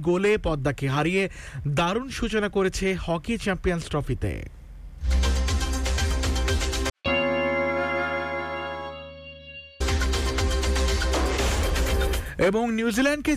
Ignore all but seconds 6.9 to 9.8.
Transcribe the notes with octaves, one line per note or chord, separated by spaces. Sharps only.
D#2 B3 C4 E4 F4 G#4 C#5 C#6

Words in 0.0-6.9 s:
গোলে পদ্মাকে হারিয়ে দারুণ সূচনা করেছে হকি চ্যাম্পিয়ন্স ট্রফিতে।